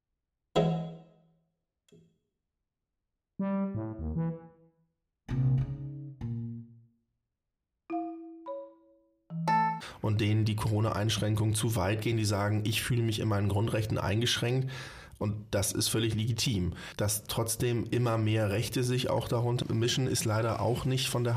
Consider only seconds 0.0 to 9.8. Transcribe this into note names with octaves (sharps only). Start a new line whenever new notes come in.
E3 F#3 G#3
G3
A2
D#2
E3
A#1 C3
C#3 D#4
A#2
E4 F5
C#5 B5
E3
A3 A4